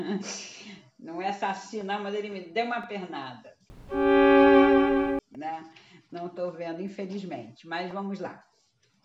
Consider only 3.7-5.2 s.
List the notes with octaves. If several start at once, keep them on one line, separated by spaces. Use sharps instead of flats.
C#4 G4